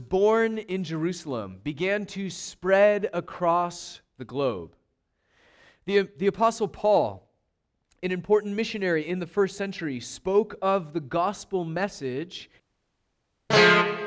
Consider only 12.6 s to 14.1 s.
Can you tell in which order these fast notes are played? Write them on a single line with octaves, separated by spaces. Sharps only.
A3 G#3 F3